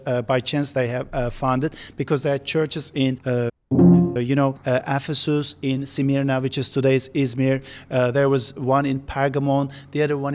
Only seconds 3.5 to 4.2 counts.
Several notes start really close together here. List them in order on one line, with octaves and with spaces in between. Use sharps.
C3 F#2 F3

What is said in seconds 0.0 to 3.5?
uh, by chance they have uh, found it because they had churches in, uh,